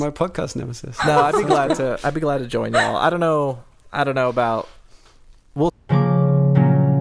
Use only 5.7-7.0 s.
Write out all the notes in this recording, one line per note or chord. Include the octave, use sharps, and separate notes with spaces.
C#3 F3 A#3 D6
A#2 F#3 A#3 C#4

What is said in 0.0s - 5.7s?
my podcast nemesis. no, I'd be glad to. I'd be glad to join y'all. I don't know. I don't know about. We'll